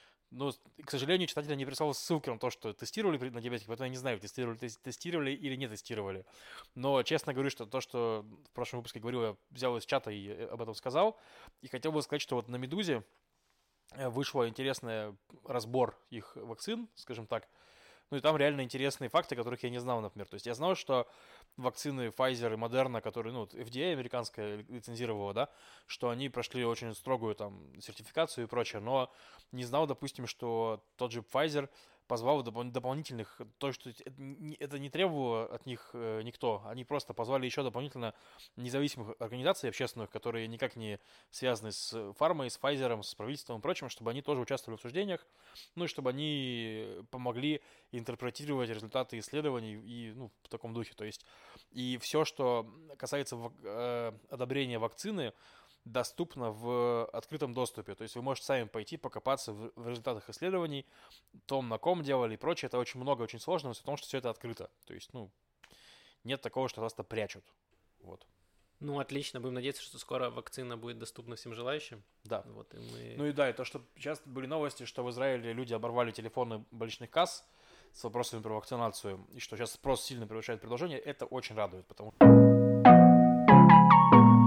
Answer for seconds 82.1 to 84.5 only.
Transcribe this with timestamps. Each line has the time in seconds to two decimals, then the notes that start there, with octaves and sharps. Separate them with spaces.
82.21 A#2 G#3 C#4 B4 D#5
82.85 F3 B3 D#5 F#5
83.48 C#3 F3 G#3 G#5 B5
83.69 G#5 B5
83.90 A#5 C#6
84.12 A#2 G#3 B3 A#5 C#6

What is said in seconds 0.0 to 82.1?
Но, к сожалению, читатель не прислал ссылки на то, что тестировали на диабетике, поэтому я не знаю, тестировали, тестировали или не тестировали. Но честно говорю, что то, что в прошлом выпуске говорил, я взял из чата и э, об этом сказал. И хотел бы сказать, что вот на «Медузе» э, вышел интересный разбор их вакцин, скажем так. Ну и там реально интересные факты, которых я не знал, например. То есть я знал, что вакцины Pfizer и Moderna, которые, ну, FDA американская лицензировала, да, что они прошли очень строгую там сертификацию и прочее, но не знал, допустим, что тот же Pfizer позвал допол- дополнительных, то, что это не требовало от них э, никто, они просто позвали еще дополнительно независимых организаций общественных, которые никак не связаны с фармой, с Pfizer, с правительством и прочим, чтобы они тоже участвовали в обсуждениях, ну и чтобы они помогли интерпретировать результаты исследований и, ну, в таком духе, то есть и все, что касается э, одобрения вакцины, доступно в открытом доступе. То есть вы можете сами пойти покопаться в, в результатах исследований, том, на ком делали и прочее. Это очень много, очень сложно, но в том, что все это открыто. То есть, ну, нет такого, что просто прячут. Вот. Ну, отлично. Будем надеяться, что скоро вакцина будет доступна всем желающим. Да. Вот, и мы... Ну и да, и то, что сейчас были новости, что в Израиле люди оборвали телефоны больничных касс с вопросами про вакцинацию, и что сейчас спрос сильно превышает предложение, это очень радует, потому